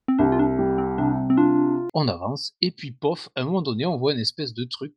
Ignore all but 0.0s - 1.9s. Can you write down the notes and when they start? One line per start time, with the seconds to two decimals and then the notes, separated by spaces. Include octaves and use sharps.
0.08 C4
0.19 C2 D4
0.32 F4
0.39 D4
0.59 G3
0.78 C4
0.98 C3 D4
1.30 C4
1.37 D4 F4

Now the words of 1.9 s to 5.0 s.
on avance et puis pof, à un moment donné, on voit une espèce de truc